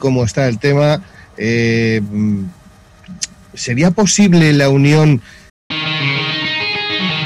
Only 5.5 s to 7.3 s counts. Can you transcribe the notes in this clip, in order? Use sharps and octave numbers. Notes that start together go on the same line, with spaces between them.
D#3
D#3
C#3
D#3
D#4
D#4
G#4
G#4
D#4
F#3
D#3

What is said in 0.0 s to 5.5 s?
como está el tema, eh, ¿sería posible la unión